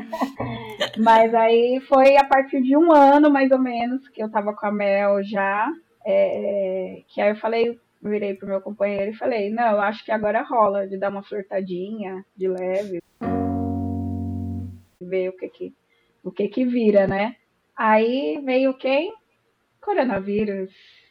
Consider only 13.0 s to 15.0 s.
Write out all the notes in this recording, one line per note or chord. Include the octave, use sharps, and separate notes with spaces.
F#2 F#3 A#3 B3